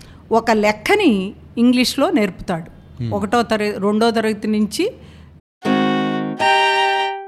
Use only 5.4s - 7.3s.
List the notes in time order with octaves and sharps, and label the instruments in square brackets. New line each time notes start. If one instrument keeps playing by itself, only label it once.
[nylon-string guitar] D#3 G#3 C4 [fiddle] F#4
[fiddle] G4 G5 [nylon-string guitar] D#5 [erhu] A#5